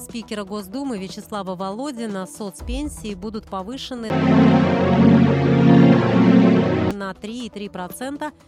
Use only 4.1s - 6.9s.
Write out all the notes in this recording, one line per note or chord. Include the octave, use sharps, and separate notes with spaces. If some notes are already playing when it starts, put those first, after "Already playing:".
Already playing: F#2 D#3 F#3 A3 C4
A#3
F2 C#3 F#3 A#3
A3
F2 C#3 F3 A#3
C#4 F4
A#2 F#3 A3 C4
F#2 D#3 F#3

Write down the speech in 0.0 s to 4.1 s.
спикера Госдумы Вячеслава Володина, соцпенсии будут повышены